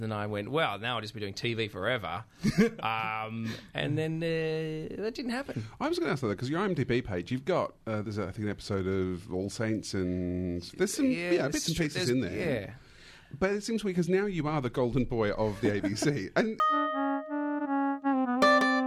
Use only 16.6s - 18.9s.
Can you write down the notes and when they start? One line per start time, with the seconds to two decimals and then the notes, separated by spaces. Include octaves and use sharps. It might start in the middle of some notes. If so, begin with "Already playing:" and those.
Already playing: D#5
16.71 D4
16.90 C#4
17.29 D4
17.60 D4
17.66 C#4
18.05 C#4
18.15 C4
18.26 B3
18.37 C4
18.42 D5
18.61 D5